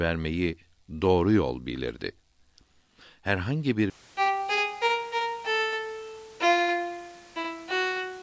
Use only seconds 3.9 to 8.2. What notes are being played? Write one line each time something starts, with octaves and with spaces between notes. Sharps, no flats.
G4
G#4
A#4
A#4
A4
F4
E4
F#4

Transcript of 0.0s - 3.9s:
vermeyi doğru yol bilirdi. Herhangi bir